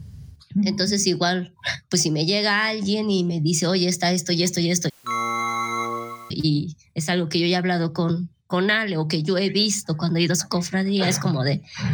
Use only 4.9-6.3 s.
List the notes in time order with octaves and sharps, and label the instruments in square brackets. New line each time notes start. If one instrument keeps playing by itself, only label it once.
[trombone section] A#2 [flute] C#6 [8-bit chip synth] E6 C7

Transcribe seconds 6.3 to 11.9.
y es algo que yo ya he hablado con, con Ale o que yo he visto cuando he ido a su cofradía, es como de,